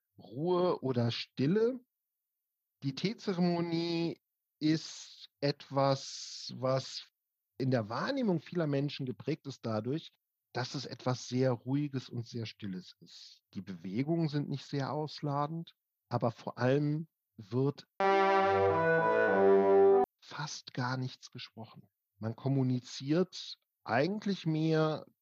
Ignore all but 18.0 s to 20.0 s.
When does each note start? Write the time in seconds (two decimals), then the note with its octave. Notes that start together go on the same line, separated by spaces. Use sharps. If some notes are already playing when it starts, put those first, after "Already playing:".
Already playing: G3
18.11 E4
18.40 G2
18.69 E3 B4
18.99 A2 B4
19.28 G2 G3
19.59 G3
19.88 B3